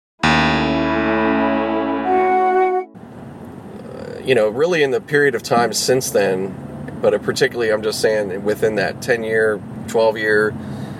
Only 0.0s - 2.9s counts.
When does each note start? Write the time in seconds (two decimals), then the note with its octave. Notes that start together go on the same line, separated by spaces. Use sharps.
0.23 D#2 A3 C#4 E4
2.04 F#4 F#5